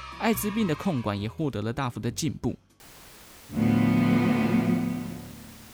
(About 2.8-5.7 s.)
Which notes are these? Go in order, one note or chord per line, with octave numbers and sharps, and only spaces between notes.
D2 A2 F3 B3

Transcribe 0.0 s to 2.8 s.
艾滋病的控管也获得了大幅的进步，